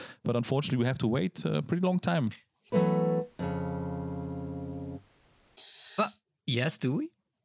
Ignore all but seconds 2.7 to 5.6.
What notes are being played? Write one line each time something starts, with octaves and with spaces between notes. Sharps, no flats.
E3 F#3 A3 B3 B4
F2 C#3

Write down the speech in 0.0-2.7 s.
but unfortunately we have to wait a pretty long time.